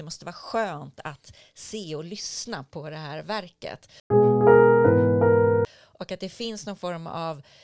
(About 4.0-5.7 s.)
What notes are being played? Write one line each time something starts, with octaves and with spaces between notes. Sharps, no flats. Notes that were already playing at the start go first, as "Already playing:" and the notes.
B2 G#3 B3 G#4
G#4
A#4
G#2 E3 B3 B4
A#4